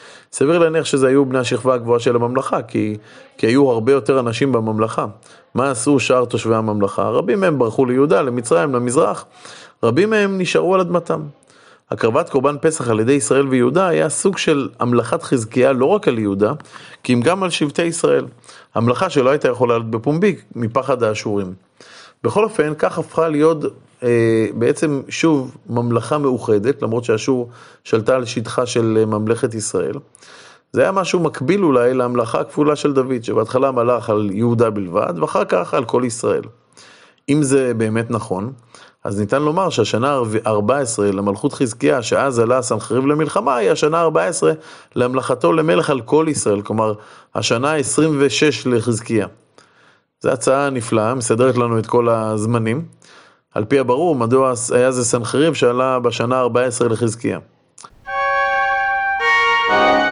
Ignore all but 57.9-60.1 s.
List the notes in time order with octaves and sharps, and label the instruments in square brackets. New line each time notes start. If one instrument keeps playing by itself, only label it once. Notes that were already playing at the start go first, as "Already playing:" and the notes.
[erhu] C#5 [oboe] G5
[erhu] A#4 [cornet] A#5 [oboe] C#6
[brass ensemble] C#2 G#2 D#5 [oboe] F#4 [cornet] G4 [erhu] F#5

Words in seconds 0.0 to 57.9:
סביר להניח שזה היו בני השכבה הגבוהה של הממלכה, כי, כי היו הרבה יותר אנשים בממלכה. מה עשו שאר תושבי הממלכה? רבים מהם ברחו ליהודה, למצרים, למזרח. רבים מהם נשארו על אדמתם. הקרבת קורבן פסח על ידי ישראל ויהודה היה סוג של המלכת חזקיה לא רק על יהודה, כי אם גם על שבטי ישראל. המלאכה שלא הייתה יכולה להיות בפומבי מפחד האשורים. בכל אופן, כך הפכה להיות אה, בעצם שוב ממלכה מאוחדת, למרות שאשור שלטה על שטחה של אה, ממלכת ישראל. זה היה משהו מקביל אולי להמלכה הכפולה של דוד, שבהתחלה מלך על יהודה בלבד, ואחר כך על כל ישראל. אם זה באמת נכון, אז ניתן לומר שהשנה ה-14 למלכות חזקיה, שאז עלה סנחריב למלחמה, היא השנה ה-14 להמלכתו למלך על כל ישראל, כלומר, השנה ה-26 לחזקיה. זו הצעה נפלאה, מסדרת לנו את כל הזמנים. על פי הברור, מדוע היה זה סנחריב שעלה בשנה ה-14 לחזקיה.